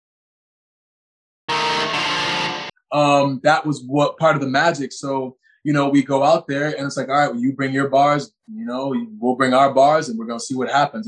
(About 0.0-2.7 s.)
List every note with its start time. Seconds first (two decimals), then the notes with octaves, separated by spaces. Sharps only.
1.49 D#3 A3
1.94 D3 F3